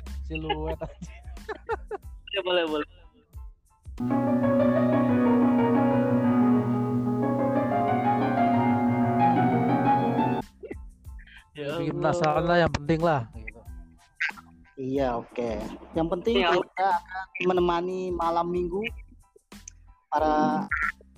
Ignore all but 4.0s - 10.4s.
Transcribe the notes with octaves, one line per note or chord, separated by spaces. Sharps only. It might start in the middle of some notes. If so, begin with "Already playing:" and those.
Already playing: B2
C#4
B2 D5
B2 C#5
B2 D5
B2 D#5
C#4 C#5
B2 B4
B2 A#4
C#4
B2 A#4
C#4
B2 B4
B2
B2
G#3
B2
G#3
B2
G#3
C#4 C#5
C#4 C5
C#4 D5
G#3 F5
B2 F#5
G#3 G#5
C#4 G5
B2 F5
B2 A#5
B2
B2
B2
F3 G#5
G5
C3 F#5
A#3 F#5
C#4 G5
C#4 G#5
A#3
C3 A5